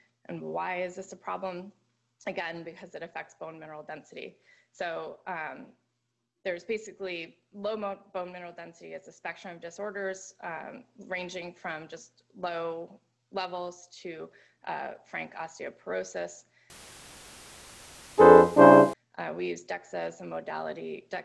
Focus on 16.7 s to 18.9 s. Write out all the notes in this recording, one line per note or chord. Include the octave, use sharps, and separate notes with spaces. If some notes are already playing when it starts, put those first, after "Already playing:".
F2 D4 G#4 A4 B4 C5
C#3 G3 D4 E4 G#4 C5